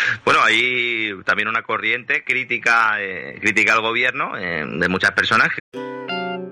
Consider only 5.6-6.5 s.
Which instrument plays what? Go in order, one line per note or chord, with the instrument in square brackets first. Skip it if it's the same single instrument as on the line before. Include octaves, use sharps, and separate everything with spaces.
[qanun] C3 D4 [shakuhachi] B4
[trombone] F#3 [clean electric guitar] F5 [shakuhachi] A5